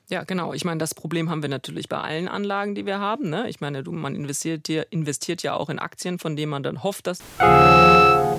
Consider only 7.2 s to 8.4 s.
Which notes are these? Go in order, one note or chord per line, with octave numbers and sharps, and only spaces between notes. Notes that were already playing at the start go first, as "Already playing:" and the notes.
D#2 C#3 F3 G#4 F5 F#5 E6